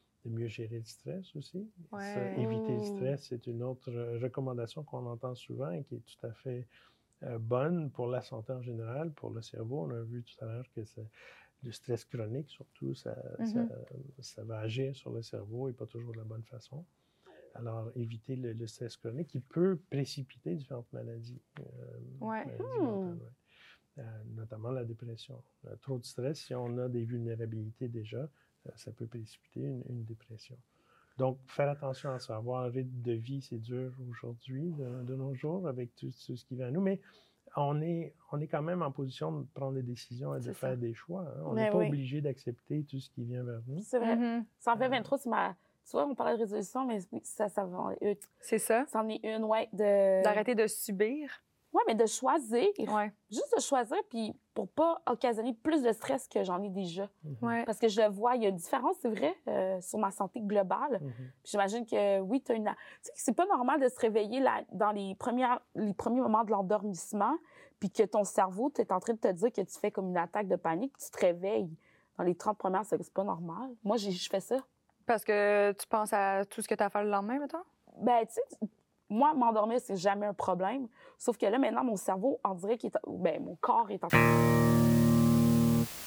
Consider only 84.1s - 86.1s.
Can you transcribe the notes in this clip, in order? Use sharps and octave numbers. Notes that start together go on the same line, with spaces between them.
D#2 A#2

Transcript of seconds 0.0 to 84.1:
de mieux gérer le stress aussi. Ça, éviter le stress, c'est une autre euh, recommandation qu'on entend souvent et qui est tout à fait euh, bonne pour la santé en général, pour le cerveau. On a vu tout à l'heure que c'est- le stress chronique, surtout, ça, ça, ça va agir sur le cerveau et pas toujours de la bonne façon. Alors, éviter le, le stress chronique qui peut précipiter différentes maladies. euh, Ouais. maladies Hmm. ouais. Euh, notamment la dépression. Euh, trop de stress, si on a des vulnérabilités déjà, ça peut précipiter une, une dépression. Donc, faire attention à ça. Avoir un rythme de vie, c'est dur aujourd'hui, de, de nos jours, avec tout, tout ce qui vient à nous. Mais on est, on est quand même en position de prendre des décisions et de faire ça. des choix. hein. On Mais n'est pas oui. obligé d'accepter tout ce qui vient vers nous. C'est vrai. Mhm. 123, c'est ma. Tu vois, on parlait de résolution, mais oui, ça, ça va. C'est ça? C'en est une, ouais. De... D'arrêter de subir? Mais de choisir. Ouais. Juste de choisir, puis pour pas occasionner plus de stress que j'en ai déjà. Ouais. Parce que je le vois, il y a une différence, c'est vrai, euh, sur ma santé globale. Mhm. J'imagine que oui, tu as une. Tu sais, que c'est pas normal de se réveiller là, dans les, premières, les premiers moments de l'endormissement, puis que ton cerveau, tu es en train de te dire que tu fais comme une attaque de panique, tu te réveilles. dans les 30 premières, c'est c'est pas normal. Moi, je fais ça. Parce que tu penses à tout ce que tu as à faire le lendemain, mettons? Ben, tu sais, moi, m'endormir, c'est jamais un problème. Sauf que là, maintenant, mon cerveau, on dirait qu'il est, ben, mon corps est en